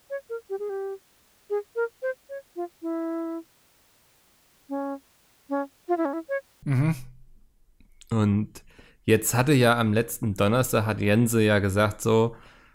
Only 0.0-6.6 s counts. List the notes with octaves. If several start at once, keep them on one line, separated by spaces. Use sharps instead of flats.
C#5
A#4
G4
G#4
G4
G#4
A#4
C5
C#5
F4
E4
C#4
C#4
F4
E4
C#4
E4
C#5